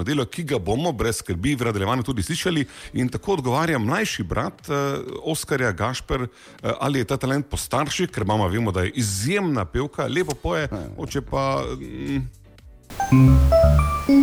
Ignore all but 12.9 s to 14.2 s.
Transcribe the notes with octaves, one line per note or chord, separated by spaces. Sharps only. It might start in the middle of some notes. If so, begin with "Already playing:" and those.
G5
C3
C#2
E5
D2
D6
C#4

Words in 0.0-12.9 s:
delo, ki ga bomo brez skrbi v nadaljevanju tudi slišali. In tako odgovarja mlajši brat uh, Oskarja Gašper, uh, ali je ta talent po starših, ker mama vemo, da je izjemna pevka, lepo poje, oče pa. Mm,